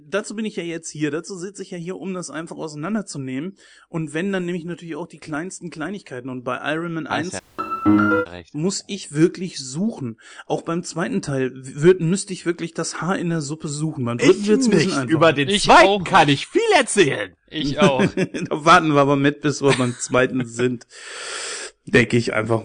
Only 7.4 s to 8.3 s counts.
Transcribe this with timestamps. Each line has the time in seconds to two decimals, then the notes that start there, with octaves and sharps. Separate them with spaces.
7.59 E6
7.85 G#2
7.98 F6
8.11 B4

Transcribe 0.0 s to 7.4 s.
dazu bin ich ja jetzt hier, dazu sitze ich ja hier, um das einfach auseinanderzunehmen. Und wenn, dann nehme ich natürlich auch die kleinsten Kleinigkeiten. Und bei Iron Man Hast 1 ja